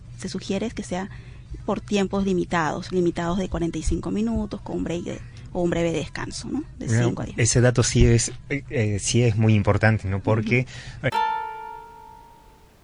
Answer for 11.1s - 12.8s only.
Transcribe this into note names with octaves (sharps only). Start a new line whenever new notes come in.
A4 A#4 A5